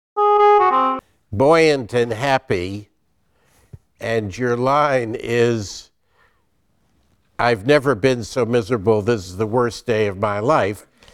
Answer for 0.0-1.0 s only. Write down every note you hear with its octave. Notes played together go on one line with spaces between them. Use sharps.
G#4
G#4
F#4
C4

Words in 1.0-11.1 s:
buoyant and happy and your line is I've never been so miserable. This is the worst day of my life.